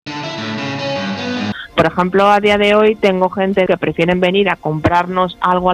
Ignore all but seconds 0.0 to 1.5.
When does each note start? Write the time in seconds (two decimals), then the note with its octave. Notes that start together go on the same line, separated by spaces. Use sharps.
0.07 D3
0.23 E4
0.38 A2
0.58 C#3
0.79 C#4
0.96 G2
1.18 B3
1.37 G#2